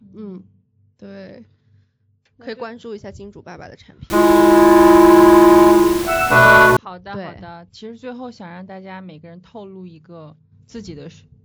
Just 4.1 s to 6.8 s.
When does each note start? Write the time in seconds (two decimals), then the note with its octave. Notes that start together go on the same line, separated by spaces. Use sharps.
4.12 G#3 E4 F4
6.07 E5 F#5 E6
6.31 B2 A3 D4 B4